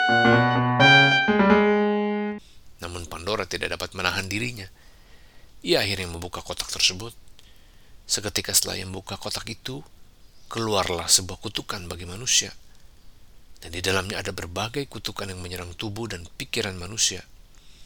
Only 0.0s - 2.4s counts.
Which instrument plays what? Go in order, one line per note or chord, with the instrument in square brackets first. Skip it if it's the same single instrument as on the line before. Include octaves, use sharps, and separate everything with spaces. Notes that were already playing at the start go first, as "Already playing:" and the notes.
Already playing: [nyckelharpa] F#5
[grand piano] A#2
A#2
B2
B2
[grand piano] C#3 [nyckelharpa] G5
[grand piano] G#3
G3
G#3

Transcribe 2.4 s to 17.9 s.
Namun Pandora tidak dapat menahan dirinya. Ia akhirnya membuka kotak tersebut. Seketika setelah ia membuka kotak itu, keluarlah sebuah kutukan bagi manusia. Dan di dalamnya ada berbagai kutukan yang menyerang tubuh dan pikiran manusia.